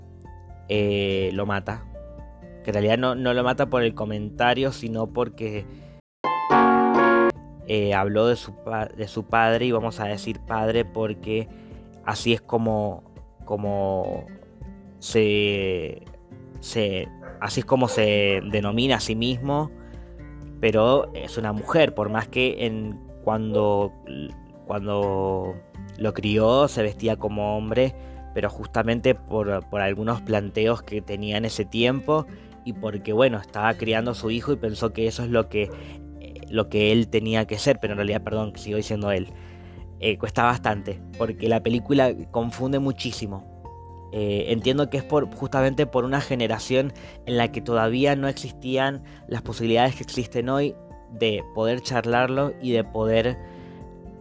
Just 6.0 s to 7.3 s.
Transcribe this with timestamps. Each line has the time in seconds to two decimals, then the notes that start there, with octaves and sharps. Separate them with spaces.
6.24 A5 C6
6.50 A#3 C#4 F#4 A#4
6.94 F4 A#4 C#5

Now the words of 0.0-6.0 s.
eh, lo mata. Que en realidad no, lo mata por el comentario, sino porque